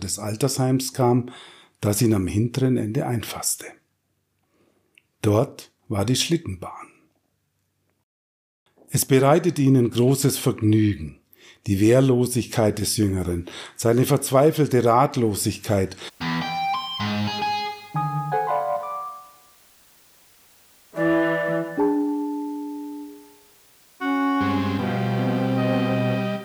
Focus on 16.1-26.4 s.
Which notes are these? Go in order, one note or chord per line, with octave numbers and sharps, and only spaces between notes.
E2
G5
C6
G#2
G#4
G#4
D3 D#3 G#5 D#6
A4 C5 F#5 G#5
D5 F5 F#5 B5 C6
D6
E3 D5
D4 G#4 A5
C#4 F#4
G2 G#3 C4
B2 F3 G3
C4
D#5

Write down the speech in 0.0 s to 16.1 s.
des Altersheims kam, das ihn am hinteren Ende einfasste. Dort war die Schlittenbahn. Es bereitete ihnen großes Vergnügen, die Wehrlosigkeit des Jüngeren, seine verzweifelte Ratlosigkeit,